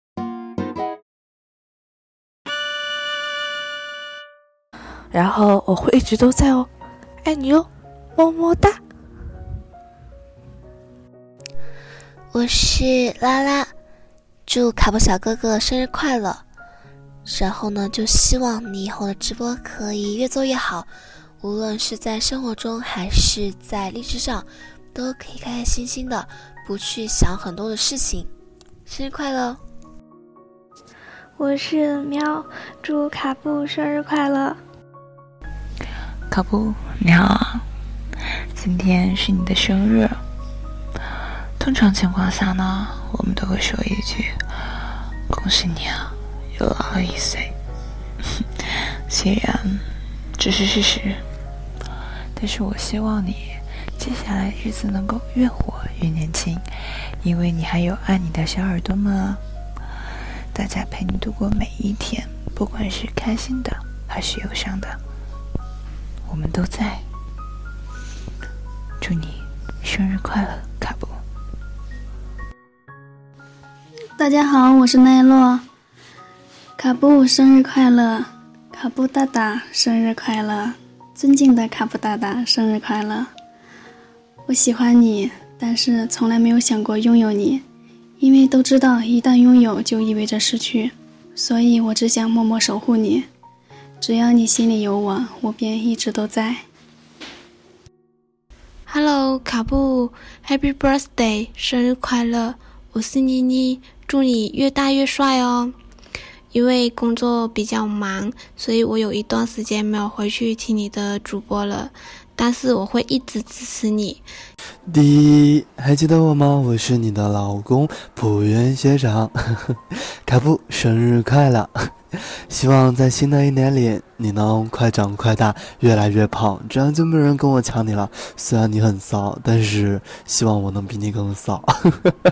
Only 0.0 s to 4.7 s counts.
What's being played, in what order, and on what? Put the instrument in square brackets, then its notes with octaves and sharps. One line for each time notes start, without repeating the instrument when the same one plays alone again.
[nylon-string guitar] A#3 F4 F#5
B3 D#4 F4 A4 A#4 C5
E4 G#4 D#5 F#5
[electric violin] D5 F#6